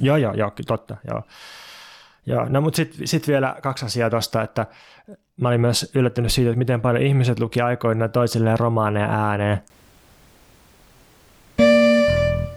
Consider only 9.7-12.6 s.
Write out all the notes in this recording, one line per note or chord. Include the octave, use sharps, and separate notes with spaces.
A#3 D5
E1